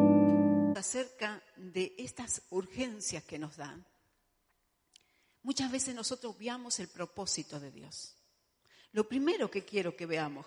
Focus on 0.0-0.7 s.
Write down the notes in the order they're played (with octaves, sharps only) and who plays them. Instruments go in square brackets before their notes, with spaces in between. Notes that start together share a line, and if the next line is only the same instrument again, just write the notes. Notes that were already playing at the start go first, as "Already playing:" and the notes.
Already playing: [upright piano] G#2 F3 B3 D#4 [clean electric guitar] D4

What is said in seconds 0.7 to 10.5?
acerca de estas urgencias que nos dan, Muchas veces nosotros obviamos el propósito de Dios. Lo primero que quiero que veamos,